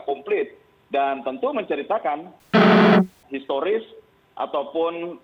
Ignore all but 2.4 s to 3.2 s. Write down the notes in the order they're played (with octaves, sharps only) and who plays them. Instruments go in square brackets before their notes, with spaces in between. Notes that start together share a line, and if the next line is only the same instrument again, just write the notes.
[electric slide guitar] F#3 G#3 A3